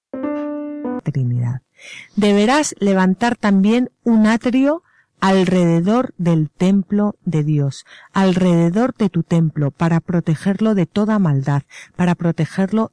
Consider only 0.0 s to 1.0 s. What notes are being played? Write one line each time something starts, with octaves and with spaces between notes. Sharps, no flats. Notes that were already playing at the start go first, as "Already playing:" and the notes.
C4
D4
B3